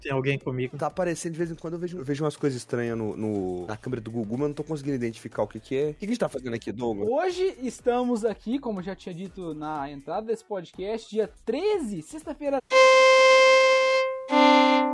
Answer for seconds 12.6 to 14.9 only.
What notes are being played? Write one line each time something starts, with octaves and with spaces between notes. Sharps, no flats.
C5
C4 D4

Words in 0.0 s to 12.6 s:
tem alguém comigo. Tá aparecendo de vez em quando, eu vejo, eu vejo umas coisas estranhas no, no- na câmera do Gugu, mas eu não tô conseguindo identificar o que que é. O que, que a gente tá fazendo aqui, Douglas? Hoje estamos aqui, como eu já tinha dito na entrada desse podcast, dia 13, sexta-feira